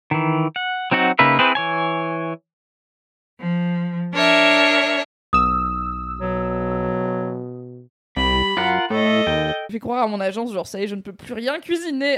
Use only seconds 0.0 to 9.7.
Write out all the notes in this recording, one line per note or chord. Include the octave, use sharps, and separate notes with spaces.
D#3 E3
F#5
F#3 C4 D#4 F#4 F#5
C#3 A#3 D#4 B4 E5
C4 E4 G#4 B4 C5
E3 C#5 G#5
F3
D4 A#4 C#5 E5
B1 D#6 E6
B2 F#3
C2 G3 B5
F#2 F4 A#4 F#5
A2 A3 A4 D#5
D#2 G5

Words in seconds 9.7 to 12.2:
fait croire à mon agence, genre ça y est, je ne peux plus rien cuisiner,